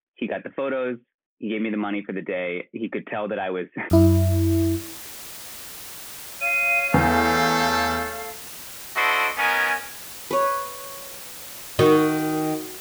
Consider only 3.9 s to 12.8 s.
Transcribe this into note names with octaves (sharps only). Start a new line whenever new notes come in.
F#2 E4
C#5 F5 D#7
E2 A3 A4 G6
D4 E4 F#4 A4 C5 D#5
B3 C#4 D#4 A#4 G#5
B4 C#5
D#3 F#4